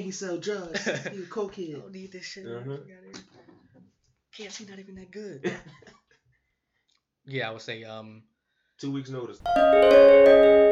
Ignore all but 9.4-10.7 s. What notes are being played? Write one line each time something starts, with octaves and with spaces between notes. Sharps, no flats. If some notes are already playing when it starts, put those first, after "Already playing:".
F5
C#4 D#5
G#4
C5
C#4 C#5
G#4
C#4 D#5
G#4